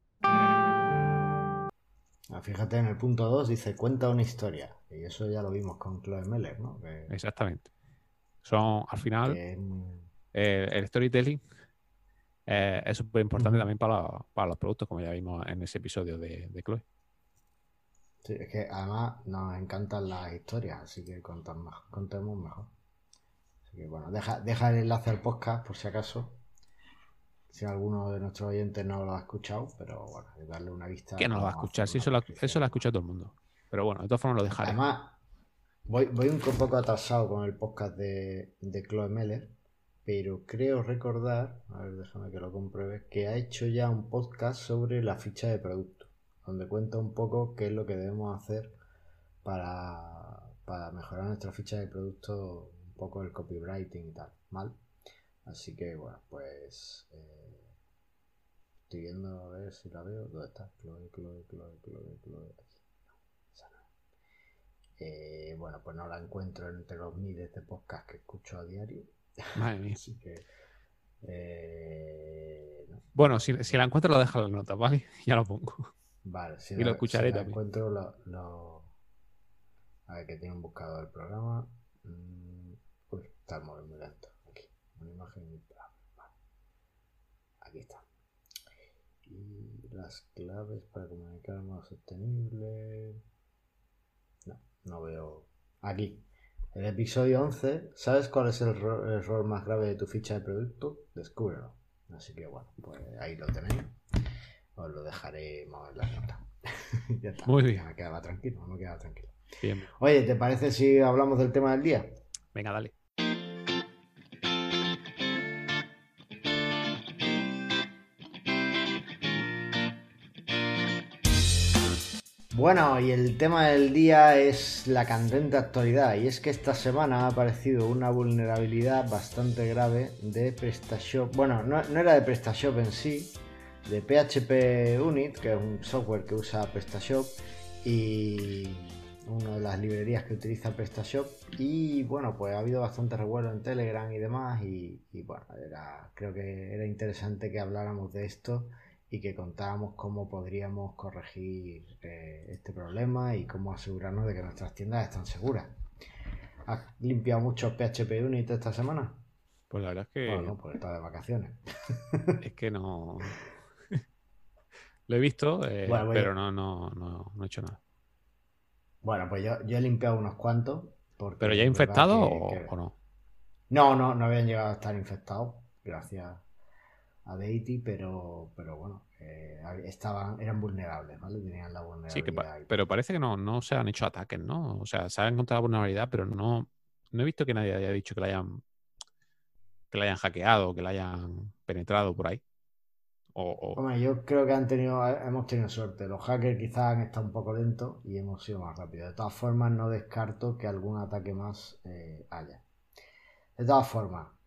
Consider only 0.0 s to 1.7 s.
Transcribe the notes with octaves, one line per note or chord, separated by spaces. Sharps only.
A2 F3 G#3 G4
F2 D3 G3